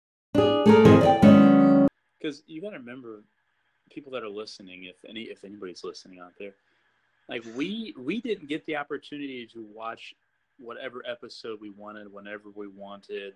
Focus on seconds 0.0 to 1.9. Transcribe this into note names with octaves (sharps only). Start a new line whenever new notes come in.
D4 G#4
A3 G#4 A#4
D#3 E3 C4 G#4 C5 D#5
D5 D#5 G5
D#3 F#3 G#3 B3 C#4 D4